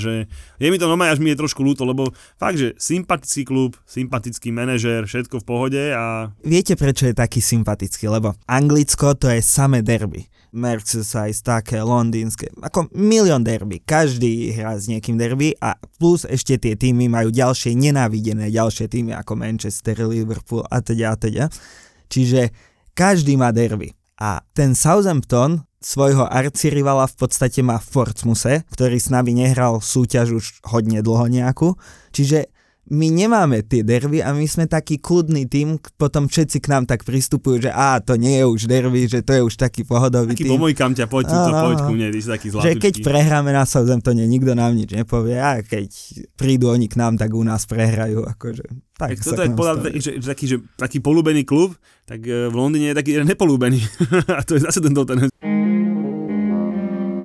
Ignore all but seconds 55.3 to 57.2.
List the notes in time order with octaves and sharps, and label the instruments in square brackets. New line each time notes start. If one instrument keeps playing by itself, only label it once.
[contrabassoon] D#3 [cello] G#3
[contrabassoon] F3
F3
D#3
C#3
D#3
[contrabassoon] G2 [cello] G#3
[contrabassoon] F2
[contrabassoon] F2 [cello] G3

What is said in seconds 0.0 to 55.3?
že je mi to normálne, až mi je trošku ľúto, lebo fakt, že sympatický klub, sympatický manažér, všetko v pohode a Viete, prečo je taký sympatický? Lebo Anglicko to je samé derby. Merseyside, také londýnske, ako milión derby. Každý hrá s niekým derby a plus ešte tie týmy majú ďalšie nenávidené ďalšie týmy ako Manchester, Liverpool a teda a teda. Čiže každý má derby. A ten Southampton svojho arcirivala v podstate má v Portsmuse, ktorý s nami nehral súťaž už hodne dlho nejakú. Čiže my nemáme tie derby a my sme taký kľudný tým, potom všetci k nám tak pristupujú, že á, to nie je už derby, že to je už taký pohodový taký tým. pomojkam ťa, poď Áno, poď ku mne, ty si taký Že zlatúčky. keď prehráme na Southamptone, nikto nám nič nepovie a keď prídu oni k nám, tak u nás prehrajú. Akože. Tak, Tak toto je podľa taký, že, že taký, že taký polúbený klub, tak e, v Londýne je taký jeden nepolúbený. a to je zase ten Tottenham.